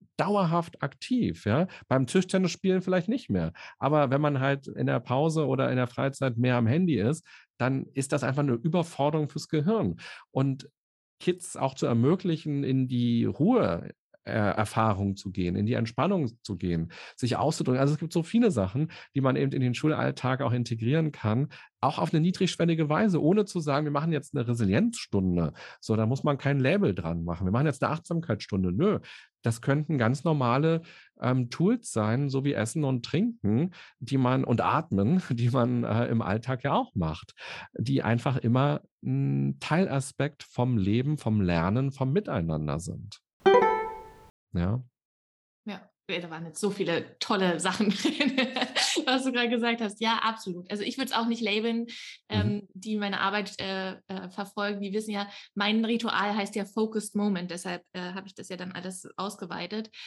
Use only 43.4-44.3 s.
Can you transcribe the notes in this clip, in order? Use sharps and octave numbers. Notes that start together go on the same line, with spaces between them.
G4
B4
A4